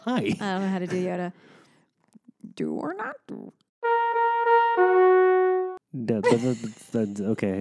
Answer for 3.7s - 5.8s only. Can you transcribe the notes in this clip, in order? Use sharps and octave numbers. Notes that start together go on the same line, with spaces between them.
A#4
A#4
A#4
F#4